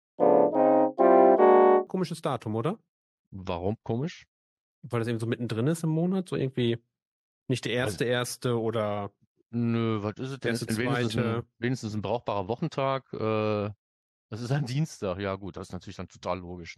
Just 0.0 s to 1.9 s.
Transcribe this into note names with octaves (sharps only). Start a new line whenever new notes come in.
A2 C#3 F3 B3 D4
C#3 C4 D#4
G3 C4 E4 F4 G4
G#3 A#3 D4 F#4 A#4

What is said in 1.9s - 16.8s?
komisches Datum, oder? Warum komisch? Weil das irgendwie so mittendrin ist im Monat, so irgendwie nicht der erste, also, erste oder Nö, was ist es denn? Erste, wenigstens, ein, wenigstens ein brauchbarer Wochentag. Äh, das ist ein Dienstag, ja gut, das ist natürlich dann total logisch.